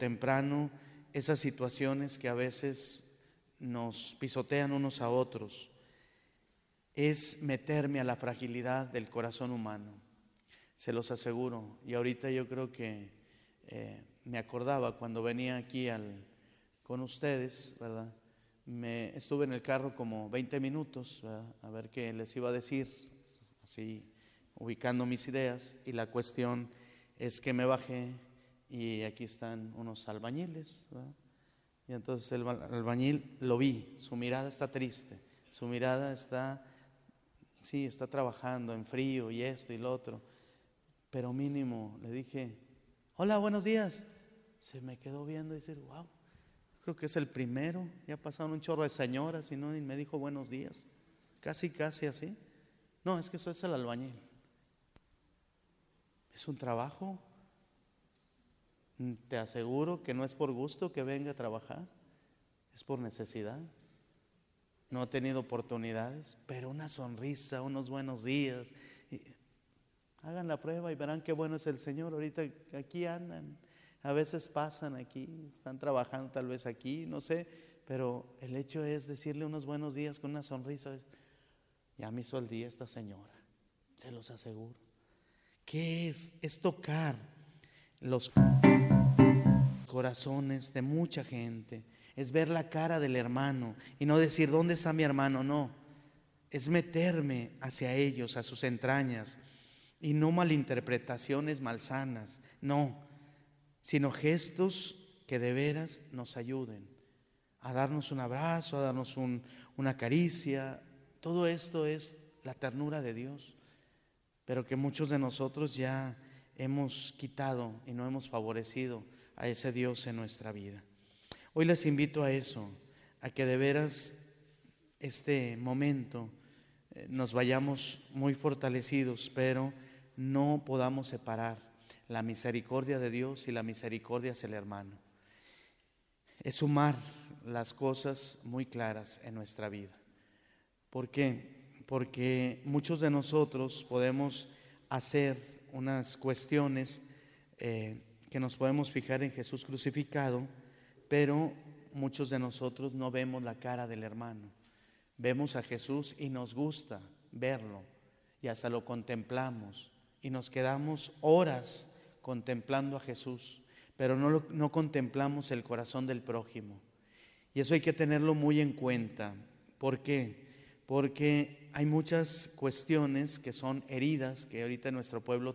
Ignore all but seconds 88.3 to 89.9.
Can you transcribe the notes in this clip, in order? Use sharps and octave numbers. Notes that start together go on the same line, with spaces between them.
C2
C3 G3 D4
C2
C3 G3 D4
C2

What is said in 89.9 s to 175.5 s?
corazones de mucha gente, es ver la cara del hermano y no decir, ¿dónde está mi hermano? No, es meterme hacia ellos, a sus entrañas, y no malinterpretaciones malsanas, no, sino gestos que de veras nos ayuden a darnos un abrazo, a darnos una caricia. Todo esto es la ternura de Dios, pero que muchos de nosotros ya hemos quitado y no hemos favorecido a ese Dios en nuestra vida. Hoy les invito a eso, a que de veras este momento eh, nos vayamos muy fortalecidos, pero no podamos separar la misericordia de Dios y la misericordia hacia el hermano. Es sumar las cosas muy claras en nuestra vida. ¿Por qué? Porque muchos de nosotros podemos hacer unas cuestiones eh, que nos podemos fijar en Jesús crucificado, pero muchos de nosotros no vemos la cara del hermano. Vemos a Jesús y nos gusta verlo y hasta lo contemplamos y nos quedamos horas contemplando a Jesús, pero no, no contemplamos el corazón del prójimo. Y eso hay que tenerlo muy en cuenta. ¿Por qué? Porque hay muchas cuestiones que son heridas que ahorita nuestro pueblo